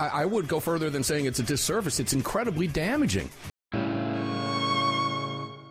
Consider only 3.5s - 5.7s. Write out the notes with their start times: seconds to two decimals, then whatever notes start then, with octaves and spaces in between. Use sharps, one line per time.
3.73 A2 C#3 G3 E4
4.20 C#6